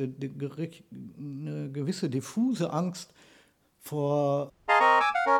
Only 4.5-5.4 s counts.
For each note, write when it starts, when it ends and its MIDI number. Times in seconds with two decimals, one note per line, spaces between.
4.69 4.79 68
4.69 4.79 75
4.69 4.79 77
4.69 4.79 81
4.69 4.79 82
4.69 4.79 84
4.80 4.99 60
4.80 4.99 70
4.80 4.99 75
4.80 4.99 82
4.80 4.99 85
5.00 5.09 80
5.00 5.09 86
5.00 5.09 88
5.15 5.25 77
5.15 5.25 78
5.26 5.36 61
5.26 5.36 70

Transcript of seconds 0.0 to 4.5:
eine gewisse diffuse Angst vor,